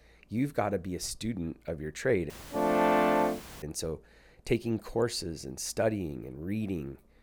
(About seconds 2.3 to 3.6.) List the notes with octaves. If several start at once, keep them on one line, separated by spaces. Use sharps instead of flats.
F3 A3 C4 D4